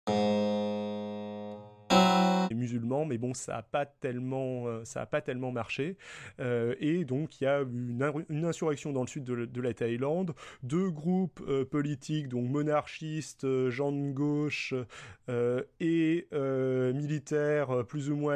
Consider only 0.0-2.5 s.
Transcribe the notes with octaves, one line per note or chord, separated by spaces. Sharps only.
G#2
F#3 C4 E4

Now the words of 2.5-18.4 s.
est musulman, mais bon, ça a pas tellement, euh, ça a pas tellement marché. Euh, et donc, il y a une, une, insurrection dans le sud de, de la Thaïlande, deux groupes euh, politiques, donc monarchistes, euh, gens de gauche et militaires, plus ou moins